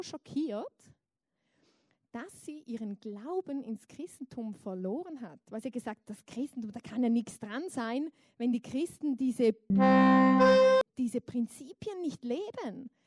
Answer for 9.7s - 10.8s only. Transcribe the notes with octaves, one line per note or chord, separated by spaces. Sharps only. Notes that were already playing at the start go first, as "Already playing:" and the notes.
Already playing: G3
C4
C5